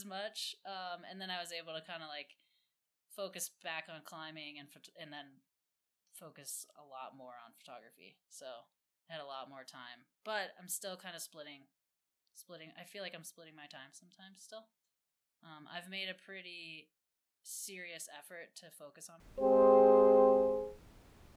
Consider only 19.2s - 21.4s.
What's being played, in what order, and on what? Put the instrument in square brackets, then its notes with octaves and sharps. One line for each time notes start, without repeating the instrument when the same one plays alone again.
[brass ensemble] G#3 C4 G4 G#4 C5